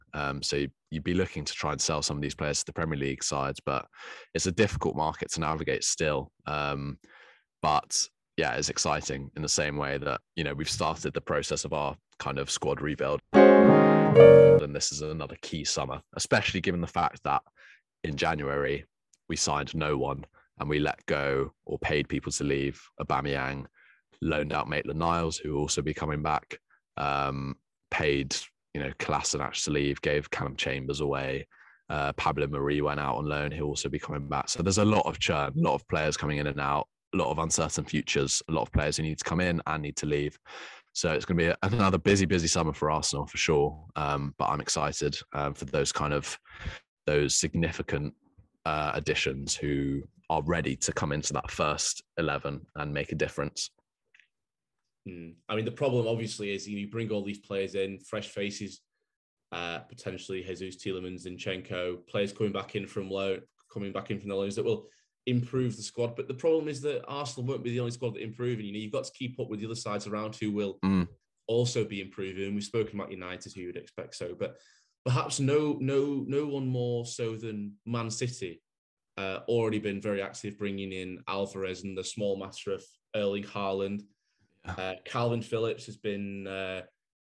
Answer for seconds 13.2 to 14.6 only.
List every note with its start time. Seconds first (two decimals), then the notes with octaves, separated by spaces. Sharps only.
13.34 G#3 C#4 F#4 C5
13.65 D#3 G#3
14.16 F#1 C#3 A#4 C#5 D5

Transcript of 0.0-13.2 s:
Um, so you'd be looking to try and sell some of these players to the Premier League sides, but it's a difficult market to navigate still. Um, but yeah, it's exciting in the same way that, you know, we've started the process of our kind of squad rebuild.